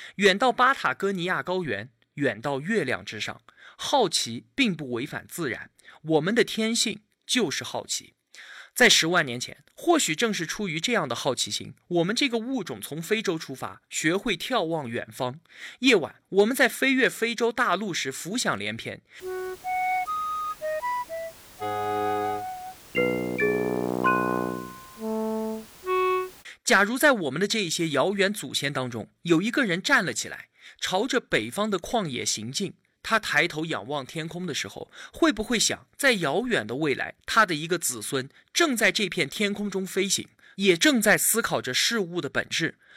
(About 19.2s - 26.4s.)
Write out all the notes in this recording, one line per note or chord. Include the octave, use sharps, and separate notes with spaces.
F#4
F#5
D#6
D#5
B5
E5
G#2 G#4 F#5
B1 B4 C7 F7
B1 G#4 A6 D7
C6 F#6 D#7
A3
F#4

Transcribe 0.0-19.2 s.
远到巴塔哥尼亚高原。远到月亮之上，好奇并不违反自然，我们的天性就是好奇。在十万年前，或许正是出于这样的好奇心，我们这个物种从非洲出发，学会眺望远方。夜晚，我们在飞越非洲大陆时，浮想联翩。